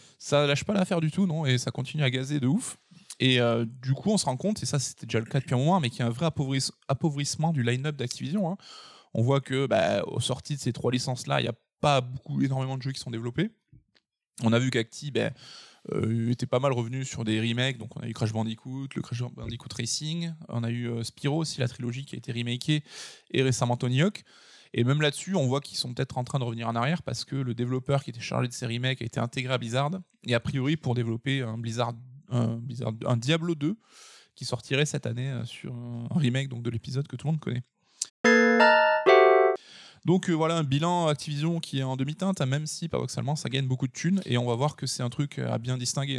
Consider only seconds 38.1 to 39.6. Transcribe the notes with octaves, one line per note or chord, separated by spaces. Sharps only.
A#3 A4 B4 G#6 A6 C7
D#5 A5 A#5 F6 F#6 A6
F#4 G4 A4 C5 E5 F#5